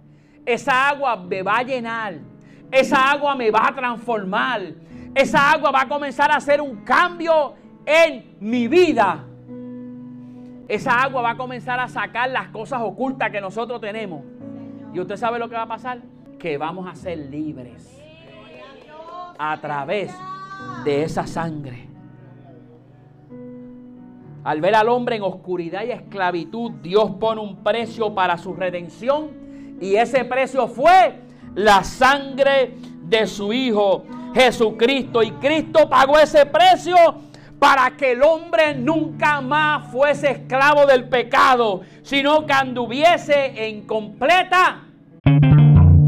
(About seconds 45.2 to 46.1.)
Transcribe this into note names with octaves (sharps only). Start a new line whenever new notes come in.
D3 C#4
C4
D3
A#3
F2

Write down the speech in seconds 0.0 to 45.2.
esa agua me va a llenar, esa agua me va a transformar, esa agua va a comenzar a hacer un cambio en mi vida. Esa agua va a comenzar a sacar las cosas ocultas que nosotros tenemos. Y usted sabe lo que va a pasar, que vamos a ser libres a través de esa sangre. Al ver al hombre en oscuridad y esclavitud, Dios pone un precio para su redención y ese precio fue la sangre de su Hijo Jesucristo. Y Cristo pagó ese precio para que el hombre nunca más fuese esclavo del pecado, sino que anduviese en completa